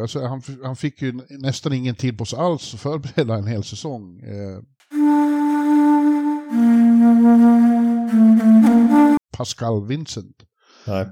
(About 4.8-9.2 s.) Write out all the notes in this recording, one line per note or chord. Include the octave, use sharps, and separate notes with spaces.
D4
A#3
A3
A#3
A3
D4
A#3
D4